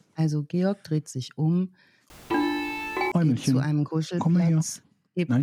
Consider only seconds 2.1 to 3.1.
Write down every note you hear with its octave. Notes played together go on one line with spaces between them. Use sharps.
D4 F4 A4
F#4 G#5